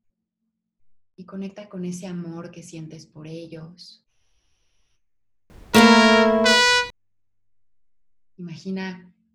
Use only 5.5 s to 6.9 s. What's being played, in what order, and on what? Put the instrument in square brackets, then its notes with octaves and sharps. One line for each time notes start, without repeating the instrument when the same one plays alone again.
[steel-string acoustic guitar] A3 A#3 E4 [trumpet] A#4
[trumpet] B4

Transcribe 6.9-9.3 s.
Imagina